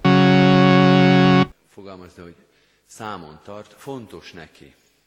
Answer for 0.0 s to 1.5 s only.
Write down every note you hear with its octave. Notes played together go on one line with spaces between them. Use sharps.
C#3 F#3